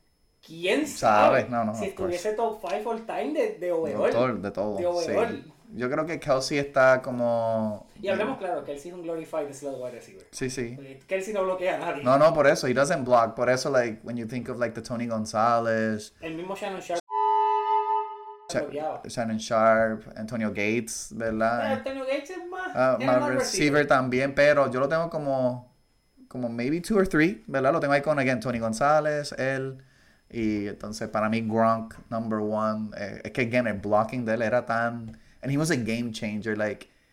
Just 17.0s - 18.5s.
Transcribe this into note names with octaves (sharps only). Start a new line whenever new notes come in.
G#4 A5 B5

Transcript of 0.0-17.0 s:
¿quién Sabe, sabe? no, no, si estuviese top 5 all time de, de de overall. de todo. De sí. Yo creo que Kelsey está como Y hablemos claro, Kelsey es un glorified slot wide receiver. Sí, sí. Kelsey no bloquea a nadie. No, no, por eso. He doesn't block. Por eso, like, when you think of, like, the Tony Gonzalez, El mismo Shannon Sharp